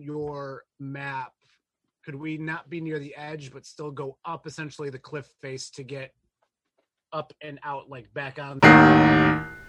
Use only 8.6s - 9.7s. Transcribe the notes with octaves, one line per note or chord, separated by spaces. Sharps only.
A1 D#2 D#3 F#6 C7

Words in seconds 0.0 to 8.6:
your map could we not be near the edge, but still go up essentially the cliff face to get up and out, like back on